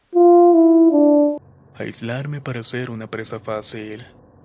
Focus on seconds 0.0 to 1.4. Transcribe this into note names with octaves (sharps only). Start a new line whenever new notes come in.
F4
E4
D4